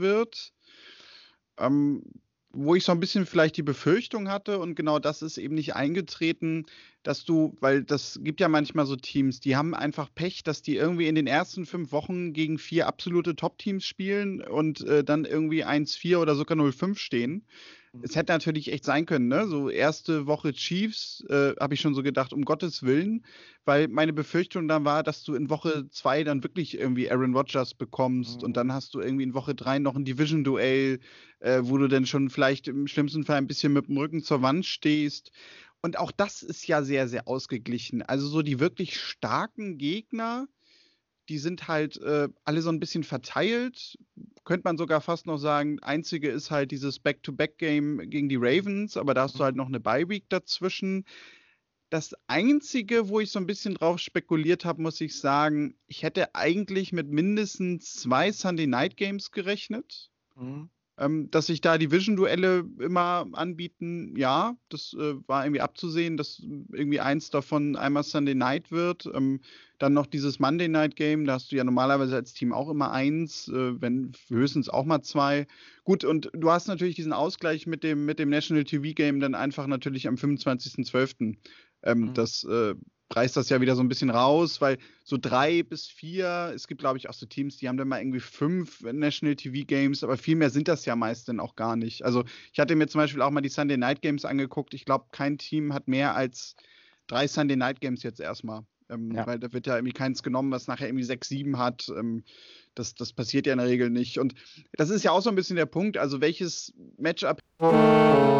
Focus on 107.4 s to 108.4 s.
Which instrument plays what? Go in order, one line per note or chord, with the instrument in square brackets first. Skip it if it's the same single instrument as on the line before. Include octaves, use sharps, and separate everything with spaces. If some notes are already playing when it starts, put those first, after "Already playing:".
[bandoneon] E3
[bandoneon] D#3 [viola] A3
[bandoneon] C#3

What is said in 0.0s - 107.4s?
wird. Ähm, wo ich so ein bisschen vielleicht die Befürchtung hatte und genau das ist eben nicht eingetreten, dass du, weil das gibt ja manchmal so Teams, die haben einfach Pech, dass die irgendwie in den ersten fünf Wochen gegen vier absolute Top-Teams spielen und äh, dann irgendwie 1-4 oder sogar 0-5 stehen. Es hätte natürlich echt sein können, ne? So erste Woche Chiefs, äh, habe ich schon so gedacht, um Gottes Willen, weil meine Befürchtung dann war, dass du in Woche zwei dann wirklich irgendwie Aaron Rodgers bekommst mhm. und dann hast du irgendwie in Woche drei noch ein Division-Duell, äh, wo du dann schon vielleicht im schlimmsten Fall ein bisschen mit dem Rücken zur Wand stehst. Und auch das ist ja sehr, sehr ausgeglichen. Also so die wirklich starken Gegner, die sind halt äh, alle so ein bisschen verteilt. Könnte man sogar fast noch sagen, einzige ist halt dieses Back-to-Back-Game gegen die Ravens, aber da hast du halt noch eine Bye-Week dazwischen. Das einzige, wo ich so ein bisschen drauf spekuliert habe, muss ich sagen, ich hätte eigentlich mit mindestens zwei Sunday Night Games gerechnet. Mhm. Ähm, dass sich da die Vision-Duelle immer anbieten, ja, das äh, war irgendwie abzusehen, dass irgendwie eins davon einmal Sunday Night wird. Ähm, dann noch dieses Monday Night Game, da hast du ja normalerweise als Team auch immer eins, äh, wenn höchstens auch mal zwei. Gut, und du hast natürlich diesen Ausgleich mit dem, mit dem National TV Game dann einfach natürlich am 25.12. Ähm, mhm. Das äh, reißt das ja wieder so ein bisschen raus, weil so drei bis vier, es gibt glaube ich auch so Teams, die haben dann mal irgendwie fünf National TV Games, aber viel mehr sind das ja meist dann auch gar nicht. Also ich hatte mir zum Beispiel auch mal die Sunday Night Games angeguckt. Ich glaube, kein Team hat mehr als drei Sunday Night Games jetzt erstmal. Ähm, ja. Weil da wird ja irgendwie keins genommen, was nachher irgendwie sechs, sieben hat. Ähm, das, das passiert ja in der Regel nicht. Und das ist ja auch so ein bisschen der Punkt. Also, welches Matchup